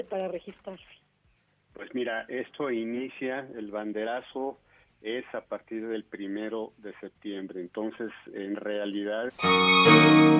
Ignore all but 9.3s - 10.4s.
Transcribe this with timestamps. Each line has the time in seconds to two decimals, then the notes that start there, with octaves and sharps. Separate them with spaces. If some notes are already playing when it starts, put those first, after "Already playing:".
9.43 F#2 C#6 D#6
9.85 D#3 F#3 A#3